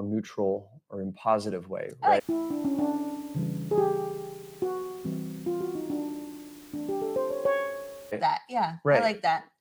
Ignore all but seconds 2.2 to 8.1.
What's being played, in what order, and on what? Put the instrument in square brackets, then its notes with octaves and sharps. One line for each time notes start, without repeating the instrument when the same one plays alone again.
[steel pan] E4
D4
C#4
D4
C#3 E3 G3
G#4
G4
F#4
E3 G3 C4
F4
F#4
D#4
D4
E3 A3 C4 D4
G4
A4
C5
C#5
C#5